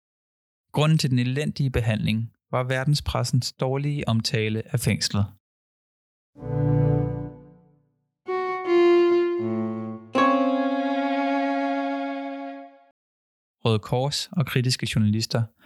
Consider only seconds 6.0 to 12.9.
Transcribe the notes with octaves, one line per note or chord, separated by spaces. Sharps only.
A#1 D3 B3
F#4
F4
A2
C4 C#4 C#5 F5